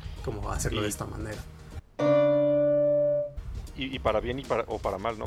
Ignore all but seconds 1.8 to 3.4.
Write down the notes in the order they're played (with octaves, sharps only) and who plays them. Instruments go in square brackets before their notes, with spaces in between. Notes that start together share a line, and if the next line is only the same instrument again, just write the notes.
[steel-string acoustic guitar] C#3 D4 D5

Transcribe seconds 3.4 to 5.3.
Y, para bien y para, o para mal, ¿no?